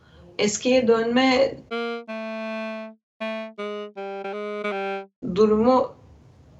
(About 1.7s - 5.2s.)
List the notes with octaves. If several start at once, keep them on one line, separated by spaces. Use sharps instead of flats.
A#3
A3
A3
G#3
G3
G3
G#3
G#3
G3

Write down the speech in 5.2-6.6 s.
durumu